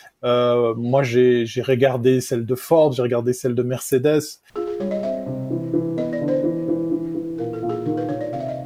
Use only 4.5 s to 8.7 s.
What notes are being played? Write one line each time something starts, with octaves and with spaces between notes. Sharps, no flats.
F4 G#4
G#4
G3 C#5
D#5
C4 E5
C3
E3
E3
B3 D#5
D5
D3
C5
E3
E3
E3
E3
A#2 A#4
A4
A#2
G#4
D#3 A#4
B4
D#3 C#5
D5
C3 F5
E5
D#5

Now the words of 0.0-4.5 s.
moi j'ai regardé celle de Ford, j'ai regardé celle de Mercedes.